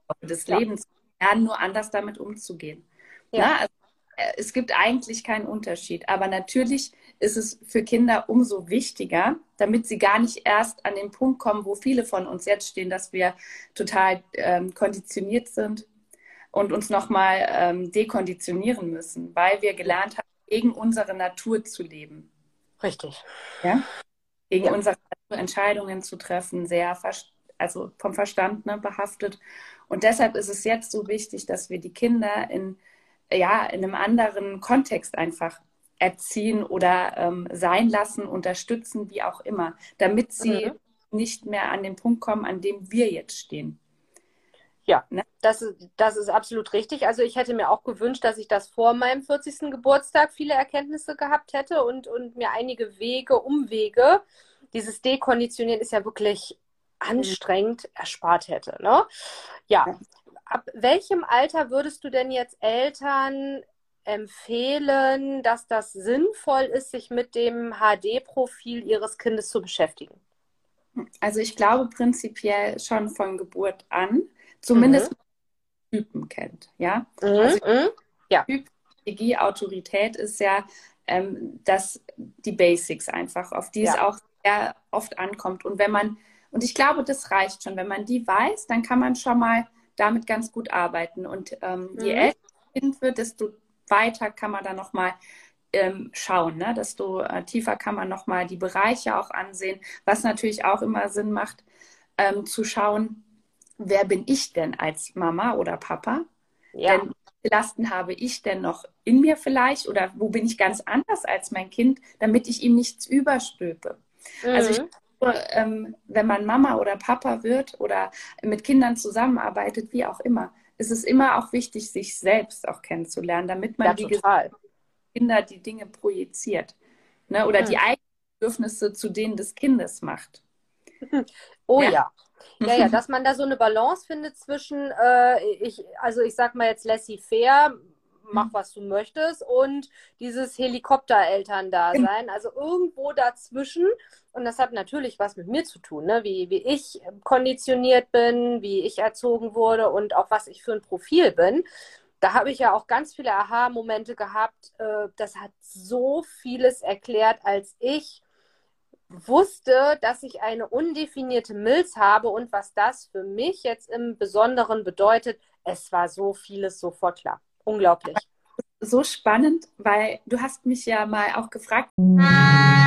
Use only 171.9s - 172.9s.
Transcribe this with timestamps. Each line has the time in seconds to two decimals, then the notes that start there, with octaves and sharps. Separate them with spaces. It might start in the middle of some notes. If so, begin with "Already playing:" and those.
171.98 F#3
172.18 F3 C#4
172.31 C#3
172.44 D3
172.57 C#3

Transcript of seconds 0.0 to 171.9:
des ja. Lebens lernen, nur anders damit umzugehen. Ja. Na, also, äh, es gibt eigentlich keinen Unterschied. Aber natürlich ist es für Kinder umso wichtiger, damit sie gar nicht erst an den Punkt kommen, wo viele von uns jetzt stehen, dass wir total ähm, konditioniert sind und uns nochmal ähm, dekonditionieren müssen, weil wir gelernt haben, gegen unsere Natur zu leben. Richtig. Ja? Gegen ja. unsere Natur Entscheidungen zu treffen, sehr also vom Verstand ne, behaftet. Und deshalb ist es jetzt so wichtig, dass wir die Kinder in, ja, in einem anderen Kontext einfach erziehen oder ähm, sein lassen, unterstützen, wie auch immer, damit sie mhm. nicht mehr an den Punkt kommen, an dem wir jetzt stehen. Ja, ne? das, ist, das ist absolut richtig. Also ich hätte mir auch gewünscht, dass ich das vor meinem 40. Geburtstag viele Erkenntnisse gehabt hätte und, und mir einige Wege, Umwege. Dieses Dekonditionieren ist ja wirklich anstrengend erspart hätte. Ne? Ja, ab welchem Alter würdest du denn jetzt Eltern empfehlen, dass das sinnvoll ist, sich mit dem HD-Profil ihres Kindes zu beschäftigen? Also ich glaube prinzipiell schon von Geburt an, zumindest mhm. Typen kennt, ja. Mhm. Also mhm. ja. Typ, Strategie, Autorität ist ja ähm, das, die Basics einfach, auf die ja. es auch sehr oft ankommt. Und wenn man und ich glaube, das reicht schon. Wenn man die weiß, dann kann man schon mal damit ganz gut arbeiten. Und ähm, mhm. je älter das Kind wird, desto weiter kann man da nochmal ähm, schauen. Ne? Desto äh, tiefer kann man nochmal die Bereiche auch ansehen, was natürlich auch immer Sinn macht, ähm, zu schauen, wer bin ich denn als Mama oder Papa? Ja. Denn Lasten habe ich denn noch in mir vielleicht oder wo bin ich ganz anders als mein Kind, damit ich ihm nichts überstülpe? Mhm. Also ich mhm ähm, wenn man Mama oder Papa wird oder mit Kindern zusammenarbeitet, wie auch immer, ist es immer auch wichtig, sich selbst auch kennenzulernen, damit man ja, die. Kinder die Dinge projiziert. Ne? Oder mhm. die eigenen Bedürfnisse zu denen des Kindes macht. Oh ja. ja. Ja, ja, dass man da so eine Balance findet zwischen, äh, ich, also ich sag mal jetzt laissez-faire, mach was du möchtest und dieses Helikoptereltern-Dasein, genau. also irgendwo dazwischen. Und das hat natürlich was mit mir zu tun, ne? wie, wie ich konditioniert bin, wie ich erzogen wurde und auch was ich für ein Profil bin da habe ich ja auch ganz viele Aha-Momente gehabt. Äh, das hat so vieles erklärt, als ich wusste, dass ich eine undefinierte Milz habe und was das für mich jetzt im Besonderen bedeutet. Es war so vieles sofort klar. Unglaublich. So spannend, weil du hast mich ja mal auch gefragt,